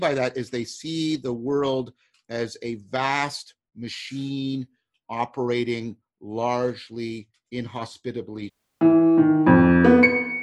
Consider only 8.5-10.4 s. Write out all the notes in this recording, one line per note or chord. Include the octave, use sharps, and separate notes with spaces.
E3
D#3
F2
B3
C#7